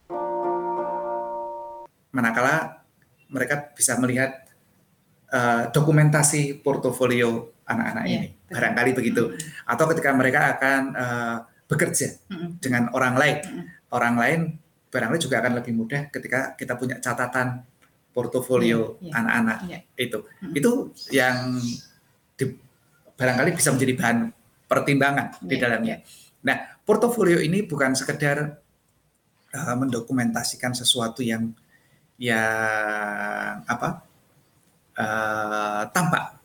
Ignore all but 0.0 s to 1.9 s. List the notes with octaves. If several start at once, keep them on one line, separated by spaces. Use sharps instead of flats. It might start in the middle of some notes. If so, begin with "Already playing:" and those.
F3 A#3 D4
F3 A#3 D4
F3 A#3 D4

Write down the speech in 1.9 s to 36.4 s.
manakala mereka bisa melihat uh, dokumentasi portofolio anak-anak yeah, ini. Betul. Barangkali begitu. Atau ketika mereka akan uh, bekerja mm-hmm. dengan orang lain. Mm-hmm. Orang lain barangkali juga akan lebih mudah ketika kita punya catatan portofolio yeah, yeah. anak-anak yeah. itu. Mm-hmm. Itu yang di, barangkali bisa menjadi bahan pertimbangan yeah, di dalamnya. Yeah. Nah, portofolio ini bukan sekedar uh, mendokumentasikan sesuatu yang yang apa uh, tampak,